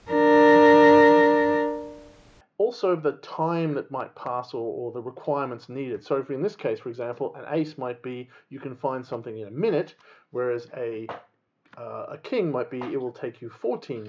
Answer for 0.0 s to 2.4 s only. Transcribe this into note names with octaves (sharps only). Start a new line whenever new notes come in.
D4 A#4